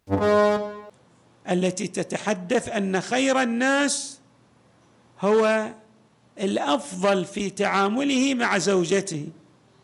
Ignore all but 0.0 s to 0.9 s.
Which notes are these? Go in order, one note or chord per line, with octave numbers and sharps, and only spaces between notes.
G2
F2
G#3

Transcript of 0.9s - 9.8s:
التي تتحدث أن خير الناس هو الأفضل في تعامله مع زوجته.